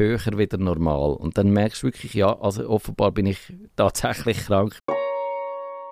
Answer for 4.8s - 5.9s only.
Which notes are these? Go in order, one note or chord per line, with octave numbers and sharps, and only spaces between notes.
C#5 A#5